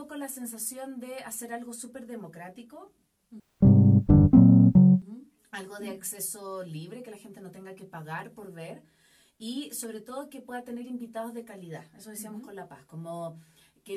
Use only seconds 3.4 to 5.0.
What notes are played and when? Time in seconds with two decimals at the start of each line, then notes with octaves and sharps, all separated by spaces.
3.62 G#2 C3 G3
4.09 F#1 E2 G2 D3
4.33 A#2 F#3 A#3 C4
4.75 C#3 F#3